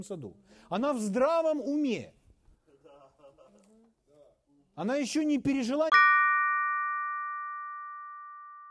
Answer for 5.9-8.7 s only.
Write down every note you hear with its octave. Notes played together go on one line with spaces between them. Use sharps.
D6 F#6 A#6 D7